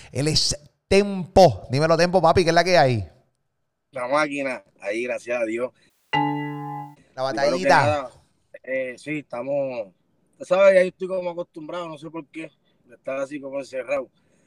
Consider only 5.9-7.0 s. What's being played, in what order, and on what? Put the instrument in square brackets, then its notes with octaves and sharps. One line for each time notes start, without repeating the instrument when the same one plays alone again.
[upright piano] D3 G#5 A5 B6 F7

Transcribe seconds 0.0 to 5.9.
Él es Tempo. Dímelo, Tempo, papi, ¿qué es la que hay? La máquina, ahí, gracias a Dios.